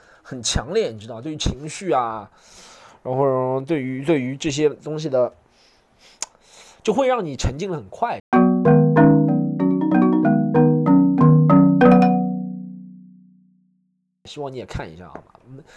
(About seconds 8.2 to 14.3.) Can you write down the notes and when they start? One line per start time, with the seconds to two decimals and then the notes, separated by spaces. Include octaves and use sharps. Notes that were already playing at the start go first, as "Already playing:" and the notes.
8.33 F#3 B3 F#4
8.65 D#3 G#3 B3
8.96 D#3 G#3 C#4 D#4
9.28 F#3 B3
9.60 F#3 C#4 F#4
9.71 F#4
9.81 D#4
9.91 F#3 B3 D#4
10.02 F#4
10.13 D#4
10.23 D#3 G#3 B3
10.55 D#3 B3 D#4
10.86 F#3 C#4
11.18 D#3 B3
11.50 F#3 C#4
11.81 F#3 B3 B4
11.92 F#5
12.02 F#5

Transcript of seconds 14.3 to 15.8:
希望你也看一下，好吗？